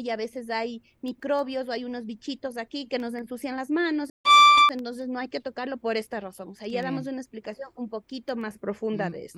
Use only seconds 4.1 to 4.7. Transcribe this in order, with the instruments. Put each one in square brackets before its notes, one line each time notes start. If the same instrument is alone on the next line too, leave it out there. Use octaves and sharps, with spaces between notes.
[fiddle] D6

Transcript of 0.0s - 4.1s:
y a veces hay microbios o hay unos bichitos aquí que nos ensucian las manos,